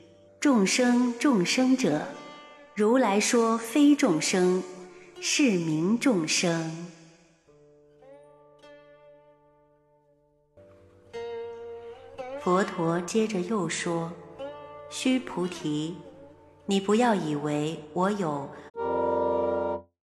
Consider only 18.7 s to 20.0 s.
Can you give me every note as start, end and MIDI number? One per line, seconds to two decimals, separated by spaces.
18.76 19.74 41
18.76 19.74 55
18.76 19.74 70